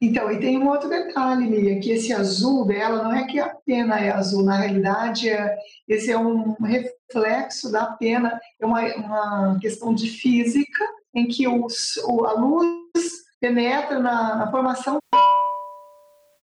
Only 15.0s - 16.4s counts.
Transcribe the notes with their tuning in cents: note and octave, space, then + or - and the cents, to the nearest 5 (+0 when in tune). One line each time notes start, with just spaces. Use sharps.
D5 +0 B5 +0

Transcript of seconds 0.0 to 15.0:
Então, e tem um outro detalhe, Mia, que esse azul dela não é que a pena é azul. Na realidade, é, esse é um reflexo da pena. É uma, uma questão de física em que os, a luz penetra na, na, formação